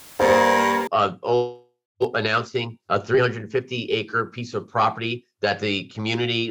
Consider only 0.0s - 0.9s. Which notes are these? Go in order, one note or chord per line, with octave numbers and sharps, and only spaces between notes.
G2 A#3 C5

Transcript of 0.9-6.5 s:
of announcing a 350 acre piece of property that the community,